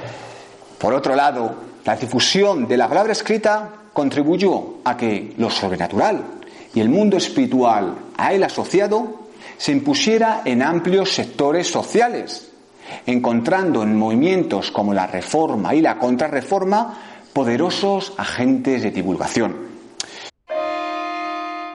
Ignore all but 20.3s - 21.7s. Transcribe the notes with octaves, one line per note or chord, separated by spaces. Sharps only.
D#4 F4 C#5 D#5 E5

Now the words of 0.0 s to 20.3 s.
Por otro lado, la difusión de la palabra escrita contribuyó a que lo sobrenatural y el mundo espiritual a él asociado se impusiera en amplios sectores sociales, encontrando en movimientos como la reforma y la contrarreforma poderosos agentes de divulgación.